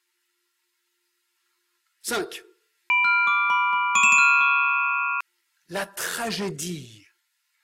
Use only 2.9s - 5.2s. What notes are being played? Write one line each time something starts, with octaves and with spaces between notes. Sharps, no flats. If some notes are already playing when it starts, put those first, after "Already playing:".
Already playing: B5 D7
F6
D6
B5
B5
C#6 D#7
E7
D#7
F6
C#6